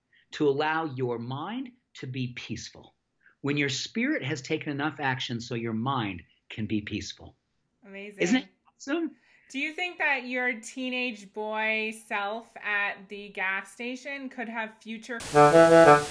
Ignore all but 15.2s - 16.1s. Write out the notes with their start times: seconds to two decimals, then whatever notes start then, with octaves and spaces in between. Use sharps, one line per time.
15.35 D3
15.52 E3
15.70 E3
15.86 D3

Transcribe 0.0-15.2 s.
to allow your mind to be peaceful. When your spirit has taken enough action so your mind can be peaceful. Amazing. Isn't it awesome? Do you think that your teenage boy self at the gas station could have future